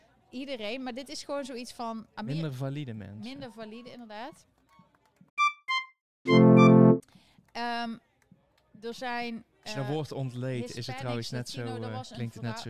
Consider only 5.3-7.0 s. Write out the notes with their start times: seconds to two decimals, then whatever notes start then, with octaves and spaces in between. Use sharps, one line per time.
5.38 D6
5.69 C6
6.28 C3 F3 A3 C6
6.57 D6